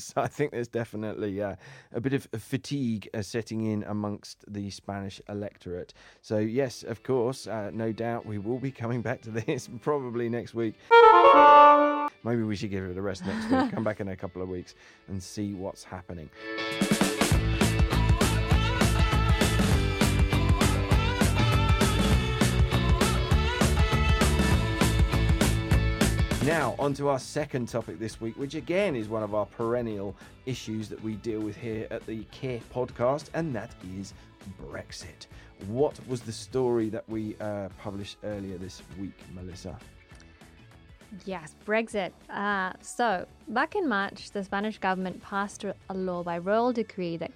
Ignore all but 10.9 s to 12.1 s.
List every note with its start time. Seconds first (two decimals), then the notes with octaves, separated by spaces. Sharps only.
10.92 A#4
11.02 A4
11.13 F4
11.24 C#5
11.35 D4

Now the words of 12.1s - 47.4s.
Maybe we should give it a rest next week. Come back in a couple of weeks and see what's happening. Now, on to our second topic this week, which again is one of our perennial issues that we deal with here at the Qué podcast, and that is Brexit. What was the story that we uh, published earlier this week, Melissa? Yes, Brexit. Uh, so, back in March, the Spanish government passed a law by royal decree that